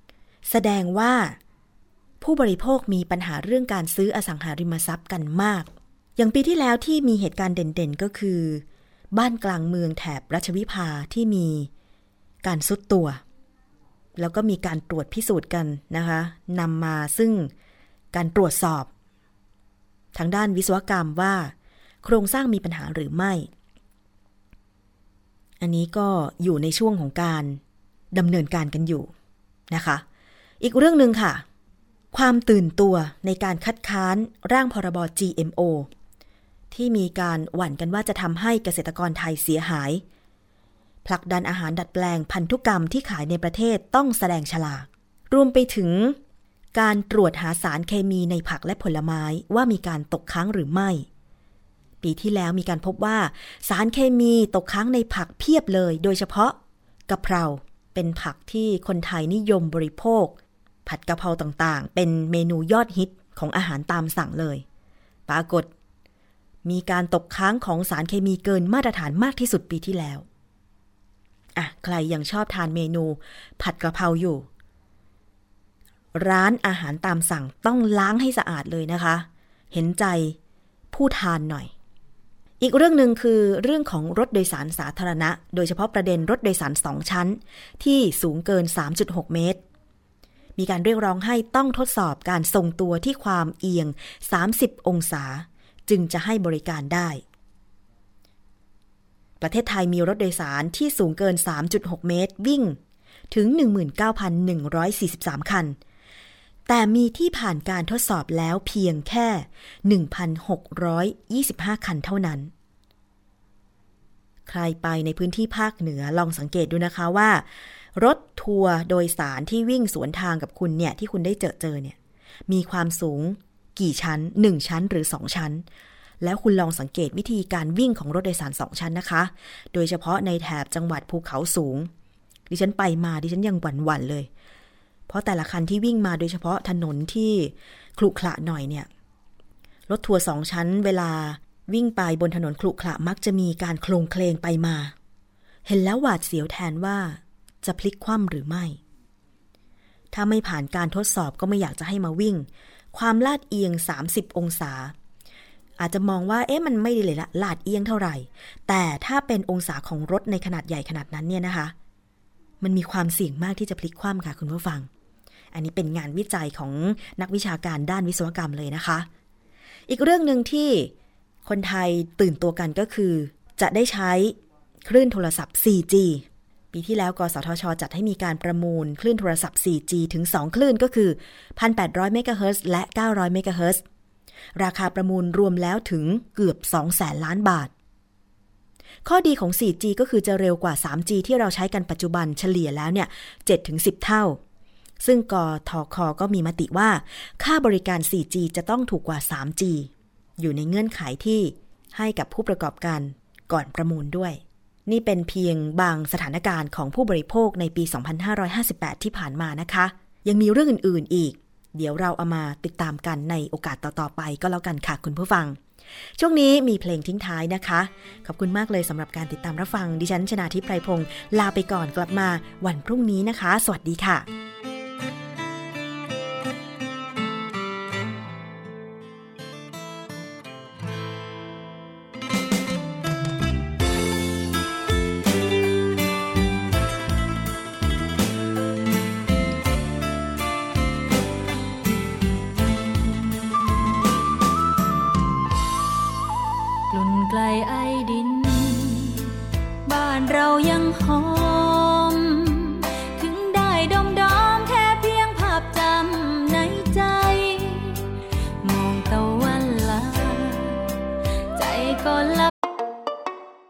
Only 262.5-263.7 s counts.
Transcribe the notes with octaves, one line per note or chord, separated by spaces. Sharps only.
F4
A#3
D5
F#4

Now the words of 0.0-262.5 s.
แสดงว่าผู้บริโภคมีปัญหาเรื่องการซื้ออสังหาริมทรัพย์กันมากอย่างปีที่แล้วที่มีเหตุการณ์เด่นๆ ก็คือบ้านกลางเมืองแถบรัชวิภาที่มีการซุดตัวแล้วก็มีการตรวจพิสูจน์กันนะคะนำมาซึ่งการตรวจสอบทางด้านวิศวกรรมว่าโครงสร้างมีปัญหาหรือไม่อันนี้ก็อยู่ในช่วงของการดำเนินการกันอยู่นะคะอีกเรื่องหนึ่งค่ะความตื่นตัวในการคัดค้าน ร่างพรบ GMO ที่มีการหวั่นกันว่าจะทำให้เกษตรกรไทยเสียหายผลักดันอาหารดัดแปลงพันธุกรรมที่ขายในประเทศต้องแสดงฉลากรวมไปถึงการตรวจหาสารเคมีในผักและผลไม้ว่ามีการตกค้างหรือไม่ปีที่แล้วมีการพบว่าสารเคมีตกค้างในผักเพียบเลย โดยเฉพาะกะเพราเป็นผักที่คนไทยนิยมบริโภคผัดกะเพราต่างๆ เป็นเมนูยอดฮิตของอาหารตามสั่งเลยปรากฏมีการตกค้างของสารเคมีเกินมาตรฐานมากที่สุดปีที่แล้วอะใครยังชอบทานเมนูผัดกะเพราอยู่ร้านอาหารตามสั่งต้องล้างให้สะอาดเลยนะคะเห็นใจผู้ทานหน่อยอีกเรื่องหนึ่งคือเรื่องของรถโดยสารสาธารณะ โดยเฉพาะประเด็นรถโดยสารสองชั้นที่สูงเกิน 3.6 เมตร มีการเรียกร้องให้ต้องทดสอบการทรงตัวที่ความเอียง 30 องศา จึงจะให้บริการได้ประเทศไทยมีรถโดยสารที่สูงเกิน 3.6 เมตร วิ่ง ถึง 19,143 คัน แต่มีที่ผ่านการทดสอบแล้วเพียงแค่ 1,625 คันเท่านั้น ใครไปในพื้นที่ภาคเหนือลองสังเกตดูนะคะว่ารถทัวร์โดยสารที่วิ่งสวนทางกับคุณเนี่ย ที่คุณได้เจอเจอเนี่ยมีความสูง กี่ชั้น 1 ชั้นหรือ 2 ชั้น แล้วคุณลองสังเกตวิธีการวิ่งของรถโดยสารสองชั้นนะคะโดยเฉพาะในแถบจังหวัดภูเขาสูงดิฉันไปมาดิฉันยังหวั่นๆเลยเพราะแต่ละคันที่วิ่งมาโดยเฉพาะถนนที่คลุขระหน่อยเนี่ยรถทัวร์สองชั้นเวลาวิ่งไปบนถนนคลุขระมักจะมีการโคลงเคลงไปมาเห็นแล้วหวาดเสียวแทนว่าจะพลิกคว่ำหรือไม่ถ้าไม่ผ่านการทดสอบก็ไม่อยากจะให้มาวิ่งความลาดเอียง 30 องศา อาจจะมองว่าเอ๊ะมันไม่ได้เลยละลาดเอียงเท่าไหร่แต่ถ้าเป็นองศาของรถในขนาดใหญ่ขนาดนั้นเนี่ยนะคะมันมีความเสี่ยงมากที่จะพลิกคว่ำค่ะคุณผู้ฟังอันนี้เป็นงานวิจัยของนักวิชาการด้านวิศวกรรมเลยนะคะอีกเรื่องหนึ่งที่คนไทยตื่นตัวกันก็คือจะได้ใช้ คลื่นโทรศัพท์ 4G ปีที่แล้ว กสทช จัดให้มีการประมูลคลื่นโทรศัพท์ 4G ถึง 2 คลื่นก็คือ 1,800 เมกะเฮิรตซ์และ 900 เมกะเฮิรตซ์ ราคาประมูลรวมแล้วถึง เกือบ2แสนล้านบาท ข้อดีของ 4G ก็คือจะเร็วกว่า 3G ที่เราใช้กันปัจจุบันเฉลี่ยแล้วเนี่ย 7-10 เท่า ซึ่งกทคก็มีมติว่า ค่าบริการ 4G จะต้องถูกกว่า 3G อยู่ในเงื่อนไขที่ให้กับผู้ประกอบการก่อนประมูลด้วยนี่เป็นเพียงบางสถานการณ์ของผู้บริโภคในปี 2558 ที่ผ่านมานะคะ ยังมีเรื่องอื่น ๆ อีกเดี๋ยวเราเอามาติดตามกันในโอกาสต่อ ๆ ไปก็แล้วกันค่ะคุณผู้ฟังช่วงนี้มีเพลงทิ้งท้ายนะคะขอบคุณมากเลยสำหรับการติดตามรับฟัง ดิฉันชนาทิพไพรพงศ์ลาไปก่อนกลับมาวันพรุ่งนี้นะคะ สวัสดีค่ะ